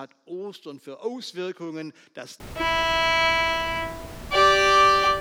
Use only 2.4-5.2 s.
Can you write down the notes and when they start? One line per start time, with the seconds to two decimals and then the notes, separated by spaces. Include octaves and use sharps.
2.58 E4
4.33 G4 D5